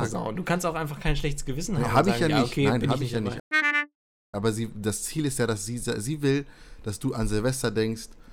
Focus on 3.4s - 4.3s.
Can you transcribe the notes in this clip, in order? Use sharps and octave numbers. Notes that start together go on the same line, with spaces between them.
D#4
D4
D4